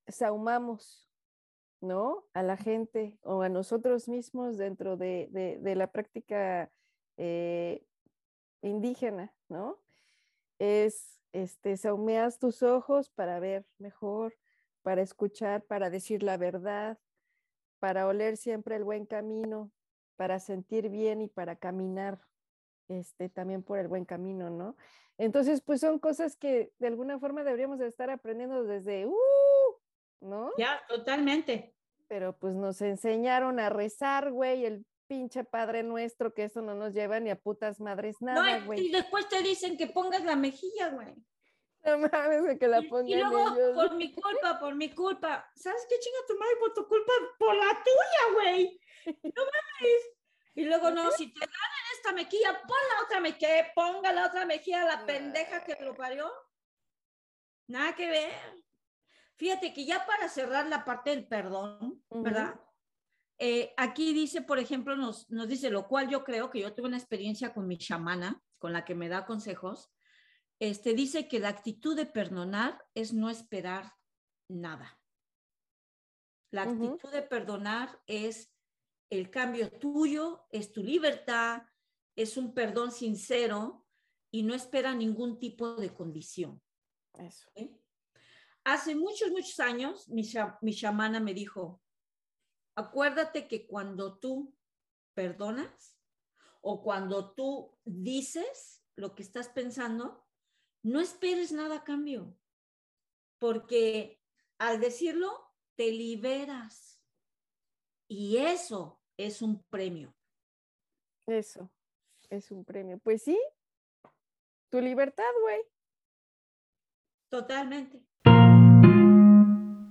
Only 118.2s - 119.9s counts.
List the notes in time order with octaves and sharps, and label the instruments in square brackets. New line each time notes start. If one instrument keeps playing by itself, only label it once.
[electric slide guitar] A#2 F3 A#3 A#4
D#3 G#3 F4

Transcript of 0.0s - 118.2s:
saumamos, ¿no? A la gente o a nosotros mismos dentro de, de- de la práctica eh, indígena, ¿no? Es, este, saumeas tus ojos para ver mejor, para escuchar, para decir la verdad, para oler siempre el buen camino, para sentir bien y para caminar este, también por el buen camino, ¿no? Entonces, pues son cosas que de alguna forma deberíamos de estar aprendiendo desde, uh, ¿no? Ya, totalmente. Pero pues nos enseñaron a rezar, güey, el pinche Padre Nuestro, que eso no nos lleva ni a putas madres nada, no, güey. y después te dicen que pongas la mejilla, güey. No mames, que la Y, pongan y luego, ellos. por mi culpa, por mi culpa. ¿Sabes qué chinga tu madre por tu culpa? Por la tuya, güey. No mames. Y luego, no, si te dan en esta mejilla, pon la otra mejilla, ponga la otra mejilla a la pendeja que lo parió. Nada que ver. Fíjate que ya para cerrar la parte del perdón. ¿verdad? Eh, aquí dice, por ejemplo, nos, nos dice, lo cual yo creo que yo tuve una experiencia con mi chamana, con la que me da consejos, este, dice que la actitud de perdonar es no esperar nada. La actitud de perdonar es el cambio tuyo, es tu libertad, es un perdón sincero y no espera ningún tipo de condición. Eso. Hace muchos, muchos años, mi, mi chamana me dijo, acuérdate que cuando tú perdonas o cuando tú dices lo que estás pensando, no esperes nada a cambio, porque al decirlo, te liberas. Y eso es un premio. Eso es un premio. Pues sí, tu libertad, güey, Totalmente.